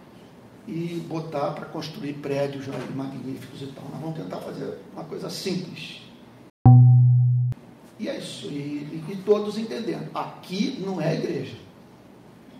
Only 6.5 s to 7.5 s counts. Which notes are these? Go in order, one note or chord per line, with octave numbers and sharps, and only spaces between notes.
B2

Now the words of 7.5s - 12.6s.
E é isso. E, e, todos entendendo. Aqui não é igreja.